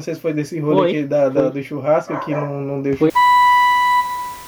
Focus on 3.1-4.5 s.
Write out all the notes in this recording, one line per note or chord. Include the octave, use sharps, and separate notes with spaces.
B5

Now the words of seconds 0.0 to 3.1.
sei se foi desse rolê Foi, aqui da, da- foi. do churrasco, que não, não deu Foi